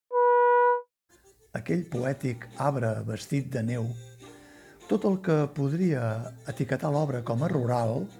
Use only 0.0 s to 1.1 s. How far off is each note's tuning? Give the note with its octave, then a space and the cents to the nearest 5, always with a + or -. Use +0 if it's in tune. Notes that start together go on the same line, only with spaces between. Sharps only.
B4 -25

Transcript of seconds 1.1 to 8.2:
aquell poètic arbre vestit de neu tot el que podria etiquetar l'obra com a rural